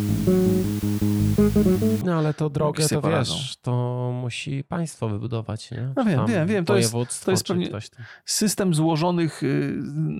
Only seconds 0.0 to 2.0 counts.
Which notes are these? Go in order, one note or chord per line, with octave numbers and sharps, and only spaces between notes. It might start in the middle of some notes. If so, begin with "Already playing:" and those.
Already playing: G#2
A1
A1 F#3
G#2
G#2
G#2
G#2
G#1
G#1 G#3
G#2 G#3
F#3
G#2
A3